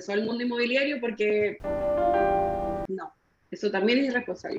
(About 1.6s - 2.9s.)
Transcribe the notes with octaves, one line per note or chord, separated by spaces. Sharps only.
E2 E3 G3 D4
D4
F4
E2 E3 G3 G4
E3 G3